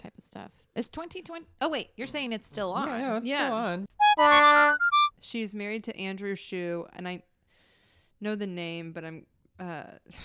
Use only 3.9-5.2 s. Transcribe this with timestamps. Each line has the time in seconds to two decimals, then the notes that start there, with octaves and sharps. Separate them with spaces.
4.00 G#5
4.18 D4 B5
4.30 C#6
4.43 D6
4.55 F6
4.67 F#6
4.80 F6
4.92 D6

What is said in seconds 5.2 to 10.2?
She's married to Andrew Shue, and I know the name, but I'm uh